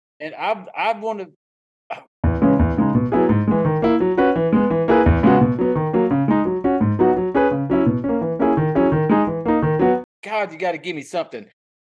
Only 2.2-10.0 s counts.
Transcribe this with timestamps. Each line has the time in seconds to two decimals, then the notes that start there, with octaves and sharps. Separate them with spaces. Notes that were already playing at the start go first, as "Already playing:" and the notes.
2.24 E2
2.41 C#3 E3 G#3 C#4
2.59 E2
2.77 C#3 G#3 D#4
2.95 B2
3.12 F#3 B3 E4 G#4
3.29 G#2
3.48 E3 G#3
3.65 D#3
3.82 A#3 E4
4.00 F#3
4.17 C#4 F#4 B4
4.36 E3
4.53 G#3 B3
4.70 E3
4.88 A#3 E4 G#4 B4
5.06 E2
5.23 C#3 G#3 B3 F#4
5.41 B2
5.59 F#3 B3
5.75 D#3
5.93 F#3 A#3
6.11 C#3
6.28 G#3 D#4
6.45 F#3
6.64 C#4 F#4
6.81 G#2
6.99 F#3 B3 D#4 F#4
7.17 F#3
7.34 C#4 G#4 B4
7.51 C#3
7.70 F#3 C#4 E4
7.86 B2
8.04 A#3 C#4
8.21 E3
8.39 A#3 C#4 E4 G#4
8.57 D#3
8.75 F#3 C#4 E4 G#4
8.92 D#3
9.09 G#3 D#4 G#4
9.27 E3
9.45 A#3 D#4
9.62 D#3
9.79 F#3 B3 F#4